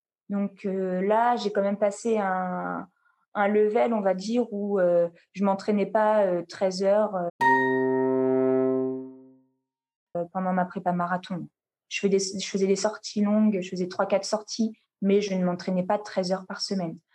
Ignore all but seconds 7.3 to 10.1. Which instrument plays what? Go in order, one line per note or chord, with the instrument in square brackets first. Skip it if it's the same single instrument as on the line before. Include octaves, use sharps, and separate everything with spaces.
[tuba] C3 [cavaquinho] A#5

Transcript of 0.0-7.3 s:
Donc euh, là, j'ai quand même passé un, un level, on va dire, où euh, je m'entraînais pas 13 heures